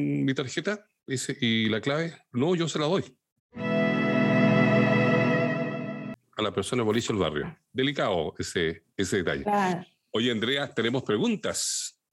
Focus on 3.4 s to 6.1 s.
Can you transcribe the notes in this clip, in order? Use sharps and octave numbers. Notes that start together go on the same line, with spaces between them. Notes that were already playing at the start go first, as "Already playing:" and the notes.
B2 D3 E3 G#3 B3 E5